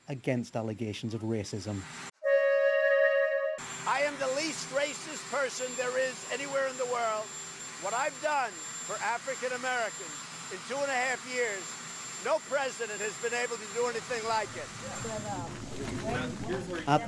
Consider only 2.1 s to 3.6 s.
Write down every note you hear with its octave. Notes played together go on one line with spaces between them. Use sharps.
C#5 D#5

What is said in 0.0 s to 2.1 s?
against allegations of racism.